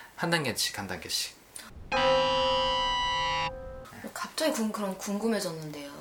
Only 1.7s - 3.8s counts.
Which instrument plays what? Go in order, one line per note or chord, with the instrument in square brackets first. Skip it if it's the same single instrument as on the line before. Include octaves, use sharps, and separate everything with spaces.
[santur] B3 C4 C5 [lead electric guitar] G#5 B5